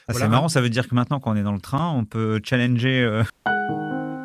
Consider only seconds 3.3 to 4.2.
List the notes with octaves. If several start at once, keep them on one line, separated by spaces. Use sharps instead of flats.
G#3 F#5 F#6
D#3
C4